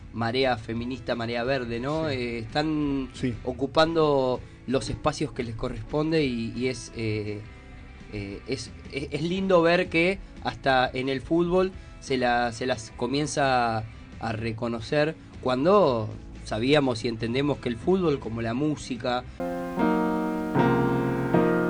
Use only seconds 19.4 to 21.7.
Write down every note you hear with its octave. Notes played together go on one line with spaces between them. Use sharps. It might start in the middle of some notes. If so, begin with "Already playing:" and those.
Already playing: F3 C4 F4 C5
F#3 A#3 D#4
C#2 C3 F3 A#3
F3 A#3 D#4 A#4 D#5